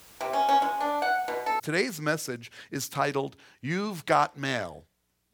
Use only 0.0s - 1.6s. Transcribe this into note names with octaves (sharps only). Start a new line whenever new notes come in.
C3
C#4
C#4
G#3
D4
F#5
B2
A4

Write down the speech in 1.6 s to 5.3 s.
Today's message is titled "You've Got Mail."